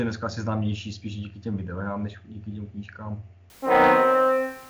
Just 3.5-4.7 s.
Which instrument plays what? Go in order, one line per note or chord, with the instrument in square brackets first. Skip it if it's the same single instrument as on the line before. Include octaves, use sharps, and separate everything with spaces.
[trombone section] D#3 F#3 B3 C4